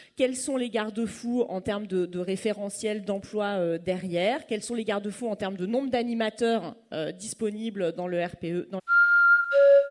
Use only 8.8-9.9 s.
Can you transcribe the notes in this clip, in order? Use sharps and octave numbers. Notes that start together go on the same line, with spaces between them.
F6
C#5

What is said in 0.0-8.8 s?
Quels sont les garde-fous en termes de, référentiel d'emploi derrière? Quels sont les garde-fous en termes de nombre d'animateurs euh, disponibles dans le RPE, dans